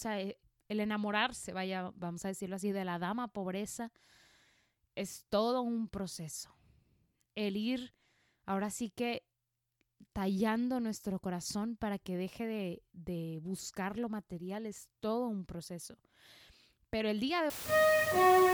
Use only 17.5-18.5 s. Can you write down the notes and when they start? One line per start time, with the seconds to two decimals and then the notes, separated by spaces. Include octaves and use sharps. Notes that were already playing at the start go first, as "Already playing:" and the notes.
17.69 D#5
18.15 F#4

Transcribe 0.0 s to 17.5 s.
sea, eh, el enamorarse, vaya, vamos a decirlo así, de la dama pobreza, es todo un proceso. El ir, ahora sí que tallando nuestro corazón para que deje de, de, buscar lo material es todo un proceso. Pero el día de